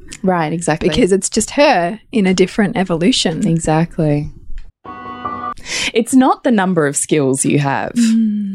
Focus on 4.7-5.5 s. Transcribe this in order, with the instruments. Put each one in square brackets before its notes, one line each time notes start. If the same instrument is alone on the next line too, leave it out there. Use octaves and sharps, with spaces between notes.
[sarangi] B3 [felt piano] C#6
[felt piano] C#6
D6